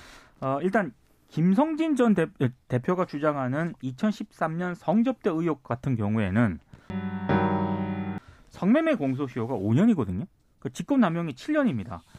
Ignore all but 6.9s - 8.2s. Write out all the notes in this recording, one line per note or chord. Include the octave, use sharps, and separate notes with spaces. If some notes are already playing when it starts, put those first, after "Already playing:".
Already playing: G2 F#3
G2 D#3 F#3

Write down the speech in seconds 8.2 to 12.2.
성매매 공소시효가 5년이거든요. 그 직권남용이 7년입니다.